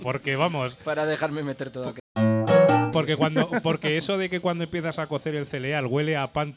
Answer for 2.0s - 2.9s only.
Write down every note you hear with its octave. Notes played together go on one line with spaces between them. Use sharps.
A2
E3 F#3 A#4 C#5
A#2 D4 A#4 G5 A5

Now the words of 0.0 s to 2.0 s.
Porque vamos. Para dejarme meter todo aquello.